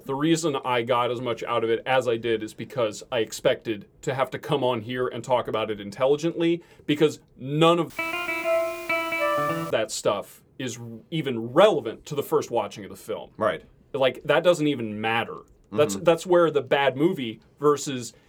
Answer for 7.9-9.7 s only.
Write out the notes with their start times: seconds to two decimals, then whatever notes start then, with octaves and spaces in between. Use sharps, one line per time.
7.99 E4
8.13 F4
8.28 E4
8.44 F4 E5
8.89 E4 E5
9.12 E4
9.20 D5
9.38 D3
9.49 E3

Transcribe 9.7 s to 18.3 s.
that stuff is r- even relevant to the first watching of the film. right. Like that doesn't even matter. That's Mm-hmm. that's where the bad movie versus